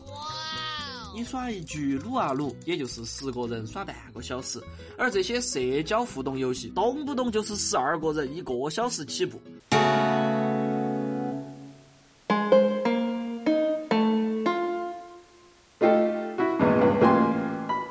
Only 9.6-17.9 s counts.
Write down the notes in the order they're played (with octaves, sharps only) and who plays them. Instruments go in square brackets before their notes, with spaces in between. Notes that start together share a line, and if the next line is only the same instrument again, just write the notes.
[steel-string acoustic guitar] C#3 A3 B3 F#4
[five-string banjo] G#3
C5
A#3
D#4
A3
F4
[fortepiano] A3 D#4 F4 G4 A4
E4 F#4
A#1 E2 G#2
C#2 G2
A1 A#3 F4 G4 G#5 C6
B5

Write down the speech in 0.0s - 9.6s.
哇！你耍一局撸啊撸，也就是十个人耍半个小时，而这些社交互动游戏，动不动就是十二个人一个小时起步，